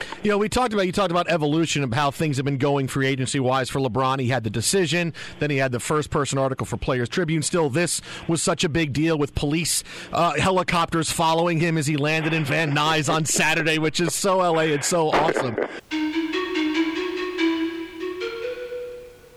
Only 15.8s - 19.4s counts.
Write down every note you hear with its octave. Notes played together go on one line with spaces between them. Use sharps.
D#4
E4
F#4
D#4
E4
F#4
F#4
E4
F#4
A#4
B4